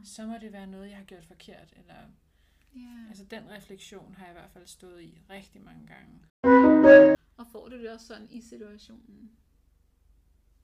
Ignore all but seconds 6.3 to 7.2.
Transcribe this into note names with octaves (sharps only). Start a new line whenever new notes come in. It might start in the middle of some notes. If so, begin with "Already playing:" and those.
C4 B4
D#4
D#4 C#5